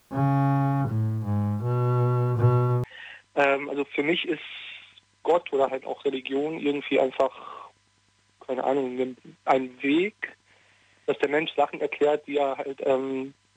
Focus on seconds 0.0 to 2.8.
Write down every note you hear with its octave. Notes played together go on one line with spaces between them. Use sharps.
C#3
A2
G#2
B2
B2